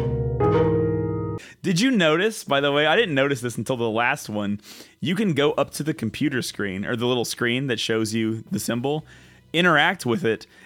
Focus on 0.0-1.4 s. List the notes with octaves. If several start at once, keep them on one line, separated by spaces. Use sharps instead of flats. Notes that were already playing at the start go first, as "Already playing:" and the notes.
Already playing: C#2 B2 A#4
G#2 E3 G#4
A#4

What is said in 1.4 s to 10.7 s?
Did you notice? By the way, I didn't notice this until the last one. You can go up to the computer screen or the little screen that shows you the symbol, interact with it,